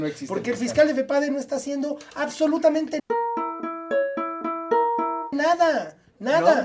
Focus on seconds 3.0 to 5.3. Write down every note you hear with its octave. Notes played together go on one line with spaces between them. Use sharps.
A#4
E4
E4
C#5
E4
E4
A#4
E4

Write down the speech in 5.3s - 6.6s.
nada. Nada,